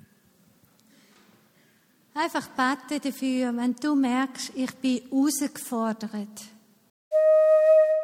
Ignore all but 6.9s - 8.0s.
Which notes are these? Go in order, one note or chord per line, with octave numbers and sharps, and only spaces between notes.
D#5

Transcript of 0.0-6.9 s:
Einfach beten dafür, wenn du merkst, ich bin herausgefordert.